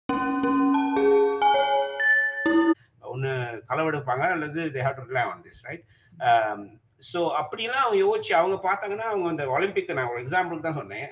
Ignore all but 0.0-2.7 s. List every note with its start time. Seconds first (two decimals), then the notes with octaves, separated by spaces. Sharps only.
0.09 C#4
0.43 C#4
0.74 A5
0.96 G#4
1.42 G#5
1.54 C#5
2.00 A6
2.46 E4